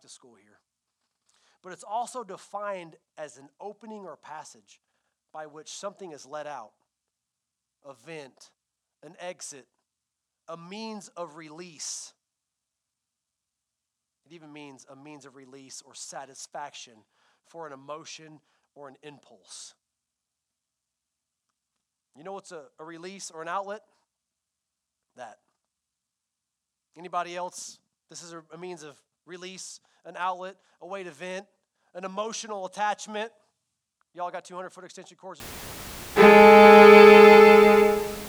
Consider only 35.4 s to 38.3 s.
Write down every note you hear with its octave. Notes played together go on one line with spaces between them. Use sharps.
G#3 A4